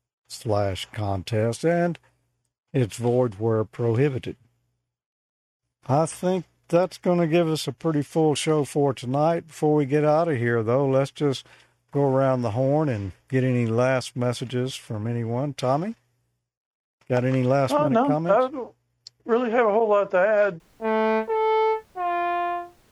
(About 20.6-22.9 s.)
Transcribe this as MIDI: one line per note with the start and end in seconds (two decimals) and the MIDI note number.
20.82 21.20 57
21.28 21.75 69
21.98 22.66 65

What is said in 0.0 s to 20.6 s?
slash contest and it's void where prohibited. I think that's going to give us a pretty full show for tonight. Before we get out of here, though, let's just go around the horn and get any last messages from anyone. Tommy, got any last Oh, minute no, comments? I don't really have a whole lot to add.